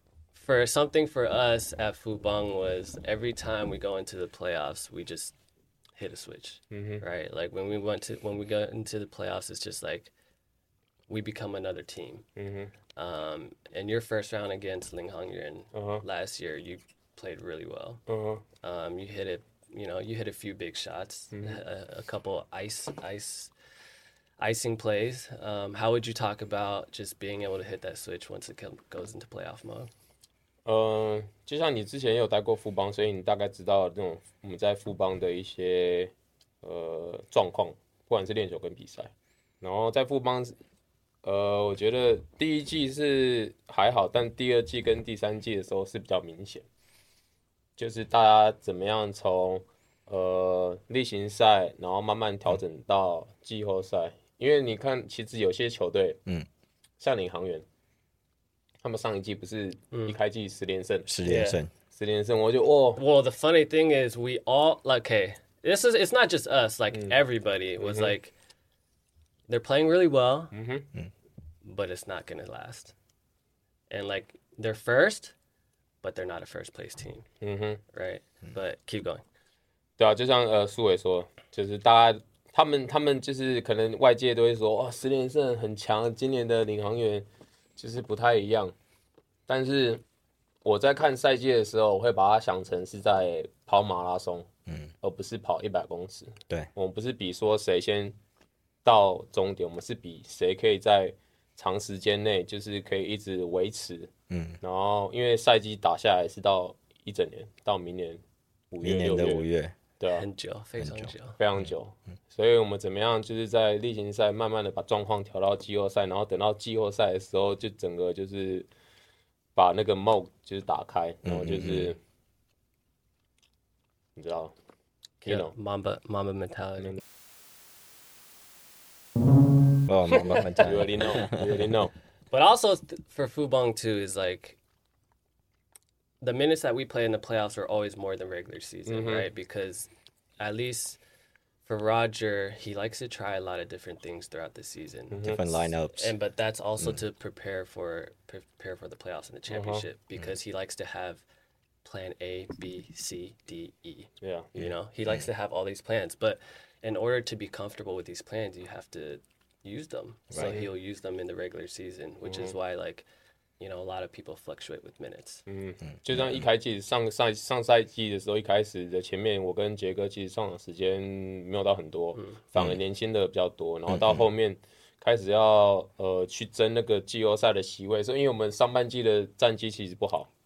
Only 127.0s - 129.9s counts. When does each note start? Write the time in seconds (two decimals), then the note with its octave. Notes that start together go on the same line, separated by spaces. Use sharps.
129.16 A#2
129.21 C3
129.27 C#3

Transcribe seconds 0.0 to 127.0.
for something for us at Fubang was every time we go into the playoffs, we just hit a switch, mm-hmm. right? Like when we went to when we go into the playoffs, it's just like we become another team. Mm-hmm. Um, and your first round against Ling Hongyuan uh-huh. last year, you played really well. Uh-huh. Um, you hit it, you know, you hit a few big shots, mm-hmm. a, a, couple ice, ice, icing plays. Um, how would you talk about just being able to hit that switch once it goes into playoff mode? 呃，就像你之前也有待过富邦，所以你大概知道这种我们在富邦的一些呃状况，不管是练球跟比赛。然后在富邦呃，我觉得第一季是还好，但第二季跟第三季的时候是比较明显，就是大家怎么样从呃例行赛，然后慢慢调整到季后赛。因为你看，其实有些球队，嗯，像领航员，他们上一季不是一开季十连胜，十连胜，十连胜，我就哦。Well, the funny thing is, we all like, okay, this is it's not just us, like everybody was like. they're playing really well, mm-hmm. but it's not going to last. And like they're first, but they're not a first place team, mm-hmm. right? Mm-hmm. But keep going. 对啊，就像呃苏伟说，就是大家他们他们就是可能外界都会说哇十连胜很强，今年的领航员就是不太一样。但是我在看赛季的时候，我会把它想成是在跑马拉松，嗯，而不是跑一百公尺。对，我们不是比说谁先。到终点，我们是比谁可以在长时间内，就是可以一直维持。嗯，然后因为赛季打下来是到一整年，到明年五月六月，五月，对啊，很久，非常久，非常久。嗯，所以我们怎么样，就是在例行赛慢慢的把状况调到季后赛，然后等到季后赛的时候，就整个就是 把那个 mode 就是打开，然后就是、嗯嗯嗯、你知道。you know, Mamba Mamba mentality.